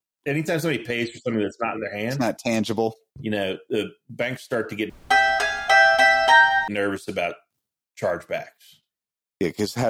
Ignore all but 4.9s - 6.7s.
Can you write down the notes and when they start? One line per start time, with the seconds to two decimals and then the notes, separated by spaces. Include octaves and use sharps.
5.10 E5 G5
5.40 F5 G#5
5.69 E5 G5
5.98 E5 G5
6.28 G5 A#5